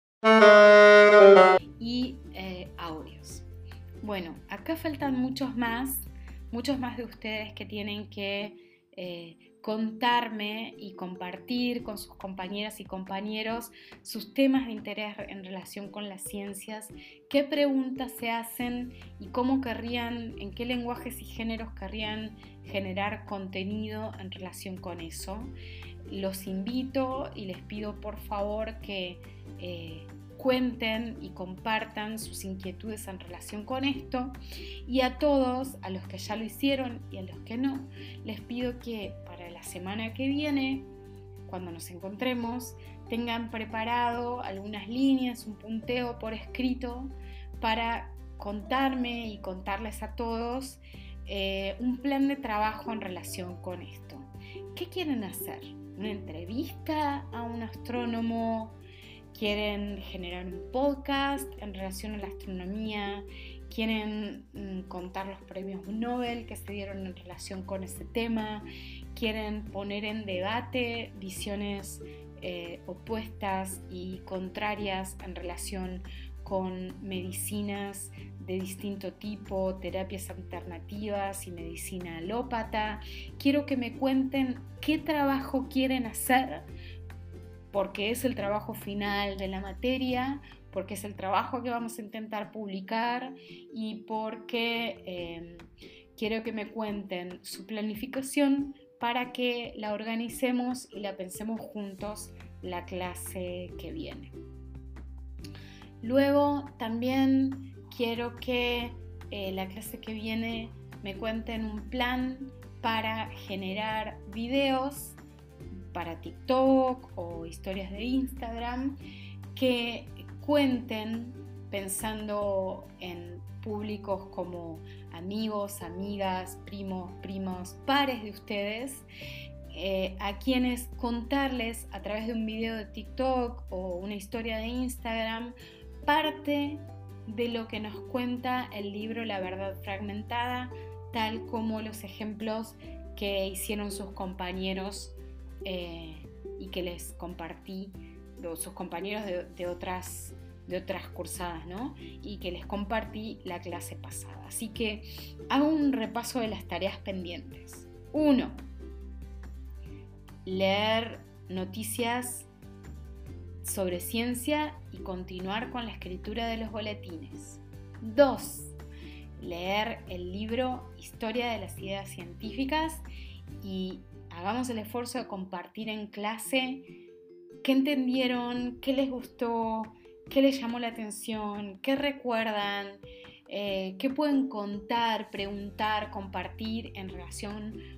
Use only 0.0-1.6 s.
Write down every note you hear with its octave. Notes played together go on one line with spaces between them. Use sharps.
A3
G#3
G#3
G3
F#3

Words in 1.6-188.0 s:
y eh, audios. Bueno, acá faltan muchos más, muchos más de ustedes que tienen que eh, contarme y compartir con sus compañeras y compañeros sus temas de interés en relación con las ciencias, qué preguntas se hacen y cómo querrían, en qué lenguajes y géneros querrían generar contenido en relación con eso. Los invito y les pido por favor que eh, cuenten y compartan sus inquietudes en relación con esto. Y a todos, a los que ya lo hicieron y a los que no, les pido que para la semana que viene, cuando nos encontremos, tengan preparado algunas líneas, un punteo por escrito para contarme y contarles a todos eh, un plan de trabajo en relación con esto. ¿Qué quieren hacer? ¿Una entrevista a un astrónomo? Quieren generar un podcast en relación a la astronomía, quieren mm, contar los premios Nobel que se dieron en relación con ese tema, quieren poner en debate visiones eh, opuestas y contrarias en relación con medicinas de distinto tipo, terapias alternativas y medicina alópata. Quiero que me cuenten qué trabajo quieren hacer porque es el trabajo final de la materia, porque es el trabajo que vamos a intentar publicar y porque em, quiero que me cuenten su planificación para que la organicemos y la pensemos juntos la clase que viene. Luego también quiero que eh, la clase que viene me cuenten un plan para generar videos para TikTok o historias de Instagram que cuenten pensando en públicos como amigos, amigas, primos, primos, pares de ustedes, eh, a quienes contarles a través de un video de TikTok o una historia de Instagram parte de lo que nos cuenta el libro La verdad fragmentada, tal como los ejemplos que hicieron sus compañeros eh, y que les compartí, sus compañeros de, otras de otras cursadas, ¿no? Y que les compartí la clase pasada. Así que hago un repaso de las tareas pendientes. Uno, leer noticias sobre ciencia y continuar con la escritura de los boletines. 2. Leer el libro Historia de las Ideas Científicas y hagamos el esfuerzo de compartir en clase qué entendieron, qué les gustó, qué les llamó la atención, qué recuerdan, eh, qué pueden contar, preguntar, compartir en relación